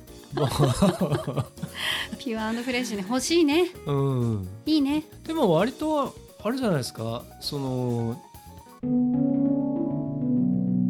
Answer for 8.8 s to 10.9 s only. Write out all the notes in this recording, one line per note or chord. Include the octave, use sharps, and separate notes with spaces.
D3 B3
D3
D3 C#4
A3 C#4
A3 D4
A3
A3 E4
D3
B2
B3
F#3
B2
F#3